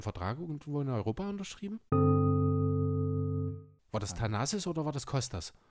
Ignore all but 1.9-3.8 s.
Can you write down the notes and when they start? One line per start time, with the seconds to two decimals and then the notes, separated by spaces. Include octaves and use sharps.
1.92 G2 D3 C4 A4 D#6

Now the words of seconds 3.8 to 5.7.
War das Thanasis oder war das Costas?